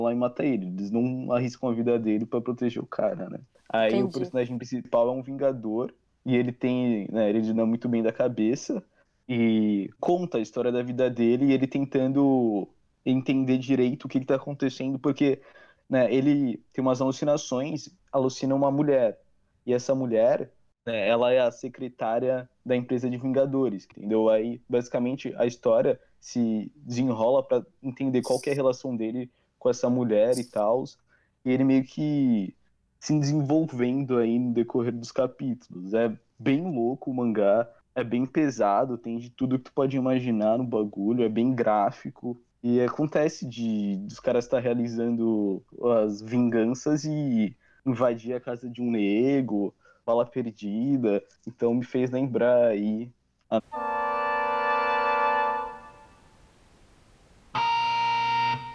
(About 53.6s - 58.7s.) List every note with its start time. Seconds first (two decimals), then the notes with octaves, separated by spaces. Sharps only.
53.74 A#3 C4 B4 D5 A5
57.55 B2 A#4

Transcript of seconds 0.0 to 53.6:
lá e mata ele. Eles não arriscam a vida dele pra proteger o cara, né? Aí o Entendi. personagem principal é um vingador e ele tem, né, ele não é muito bem da cabeça e conta a história da vida dele e ele tentando entender direito o que que tá acontecendo, porque, né, ele tem umas alucinações, alucina uma mulher. E essa mulher né, ela é a secretária da empresa de Vingadores, entendeu? Aí, basicamente, a história se desenrola pra entender qual é a relação dele com essa mulher e tal, e ele meio que se desenvolvendo aí no decorrer dos capítulos. É bem louco o mangá, é bem pesado, tem de tudo que tu pode imaginar no bagulho, é bem gráfico. E acontece de dos caras estar realizando as vinganças e invadir a casa de um nego, bala perdida. Então me fez lembrar aí a